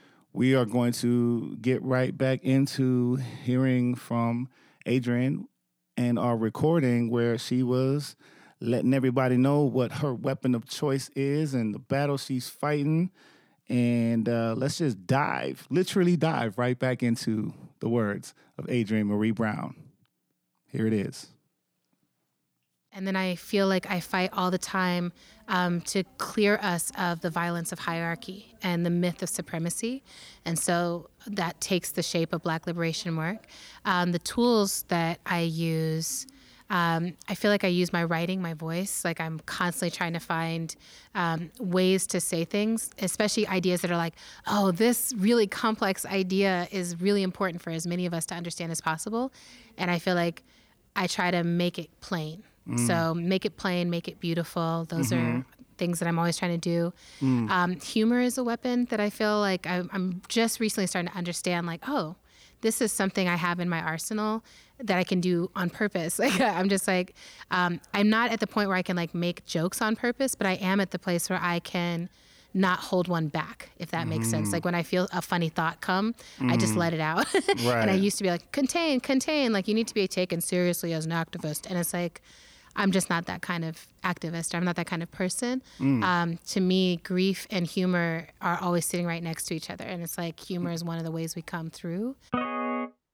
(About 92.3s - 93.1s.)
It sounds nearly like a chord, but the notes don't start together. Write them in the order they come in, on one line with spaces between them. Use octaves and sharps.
B3 D#5 C#5 G#4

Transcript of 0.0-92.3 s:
we are going to get right back into hearing from Adrienne and our recording where she was letting everybody know what her weapon of choice is and the battle she's fighting. And uh, let's just dive, literally dive right back into the words of Adrienne Maree Brown. Here it is. And then I feel like I fight all the time um, to clear us of the violence of hierarchy and the myth of supremacy. And so that takes the shape of Black liberation work. Um, the tools that I use. Um, I feel like I use my writing, my voice. Like I'm constantly trying to find um, ways to say things, especially ideas that are like, oh, this really complex idea is really important for as many of us to understand as possible. And I feel like I try to make it plain. Mm. So make it plain, make it beautiful. Those mm-hmm. are things that I'm always trying to do. Mm. Um, humor is a weapon that I feel like I'm, I'm just recently starting to understand. Like, oh, this is something I have in my arsenal that I can do on purpose. Like I'm just like um, I'm not at the point where I can like make jokes on purpose, but I am at the place where I can not hold one back, if that makes mm. sense. Like when I feel a funny thought come, mm. I just mm. let it out. right. And I used to be like, contain, contain. Like you need to be taken seriously as an activist. And it's like, I'm just not that kind of activist. I'm not that kind of person. Mm. Um, to me, grief and humor are always sitting right next to each other, and it's like humor is one of the ways we come through.